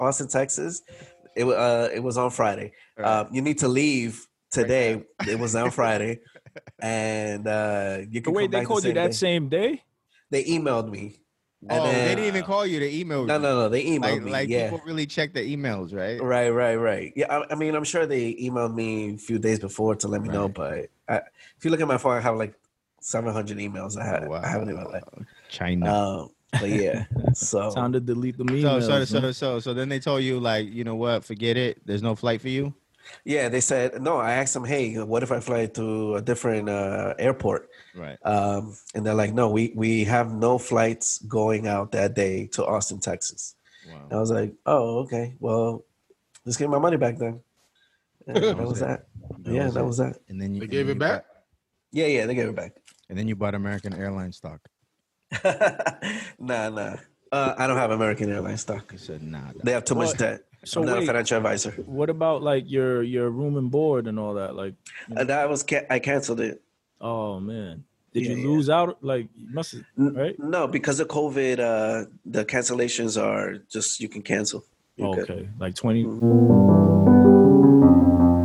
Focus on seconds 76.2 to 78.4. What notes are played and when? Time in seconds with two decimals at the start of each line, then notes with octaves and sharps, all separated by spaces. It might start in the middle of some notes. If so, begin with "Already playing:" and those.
Already playing: A#2
76.30 B3
76.50 G2
76.68 E3
76.87 G2
77.06 B3
77.24 G3
77.44 C#3
77.63 C#3
77.82 F2
78.01 F2
78.19 F2